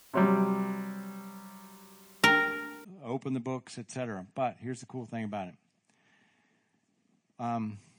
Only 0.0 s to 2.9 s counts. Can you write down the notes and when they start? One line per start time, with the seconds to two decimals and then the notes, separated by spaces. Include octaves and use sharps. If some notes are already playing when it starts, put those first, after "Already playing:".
0.14 C3 F#3 G3
2.24 A#4